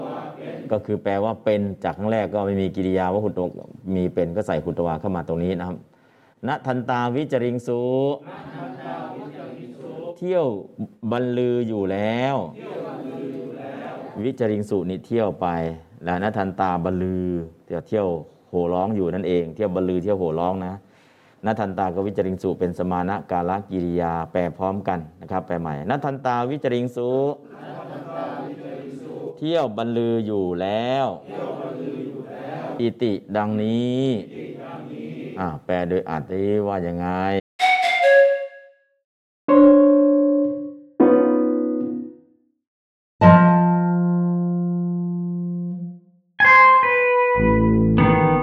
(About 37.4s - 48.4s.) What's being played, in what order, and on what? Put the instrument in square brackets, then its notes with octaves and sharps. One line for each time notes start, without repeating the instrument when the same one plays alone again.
[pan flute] F#5
F5
C#5
[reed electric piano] D4 C5 C#5
B3 C#4 D#4 F4
[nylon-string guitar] F3 D#5 A5
[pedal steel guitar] C5 G#5
B4
[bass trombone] A1
[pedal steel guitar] D#3 B3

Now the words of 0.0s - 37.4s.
ก็คือแปลว่าเป็นจากครั้งแรกก็ไม่มีกิริยาว่าหุตตวมีเป็นก็ใส่หุตตวาเข้ามาตรงนี้นะครับณทันตาวิจริงสูเที่ยวบรรลืออยู่แล้ววิจริงสุนี่เที่ยวไปแล้วณทันตาบรรลือเที่ยวเที่ยวโห่ร้องอยู่นั่นเอง เที่ยวบรรลือเที่ยวโห่ร้องนะนัทันตากับวิจริงสุเป็นสมานะกาลกิริยาแปลพร้อมกันนะครับแปลใหม่นัทันตาวิจริงสุเที่ยวบรรลืออยู่แล้วอิติดังนี้อ่าแปลโดยอาติว่ายังไง